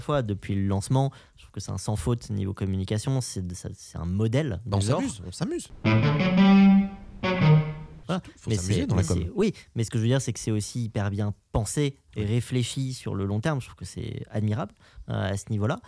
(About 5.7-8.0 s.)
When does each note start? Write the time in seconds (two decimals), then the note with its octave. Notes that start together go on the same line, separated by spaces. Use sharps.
5.86 A2
6.03 D3
6.20 F#3
6.38 G3
7.24 F#3
7.42 D#3